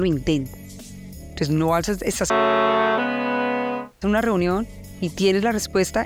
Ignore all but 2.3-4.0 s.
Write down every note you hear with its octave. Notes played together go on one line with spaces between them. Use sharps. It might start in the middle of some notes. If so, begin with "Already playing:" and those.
Already playing: F#2 C#3 F#3 A3
C#3 G#3 B3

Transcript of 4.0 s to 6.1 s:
en una reunión y tienes la respuesta